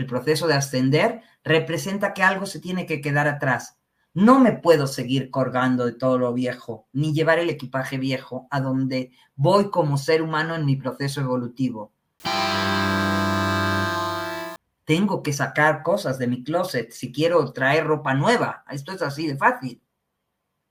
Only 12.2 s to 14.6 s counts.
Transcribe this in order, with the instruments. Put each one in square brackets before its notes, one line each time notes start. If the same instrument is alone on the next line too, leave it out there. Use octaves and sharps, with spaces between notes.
[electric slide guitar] G2 G5 [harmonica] F3 E4